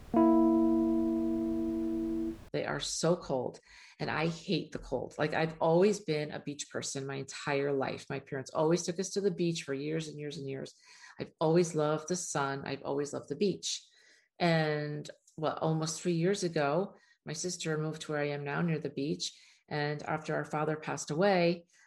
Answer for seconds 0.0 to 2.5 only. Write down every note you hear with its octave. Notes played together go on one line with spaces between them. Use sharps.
A#3 E4